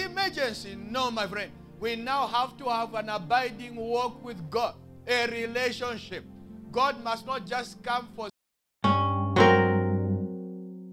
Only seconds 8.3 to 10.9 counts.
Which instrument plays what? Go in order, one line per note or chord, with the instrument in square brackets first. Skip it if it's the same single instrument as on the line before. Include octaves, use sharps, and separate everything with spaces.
[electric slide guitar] G2 [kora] C#4
[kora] F#3 C4 A#4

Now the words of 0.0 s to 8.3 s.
emergency! No, my friend. We now have to have an abiding walk with God, a relationship. God must not just come for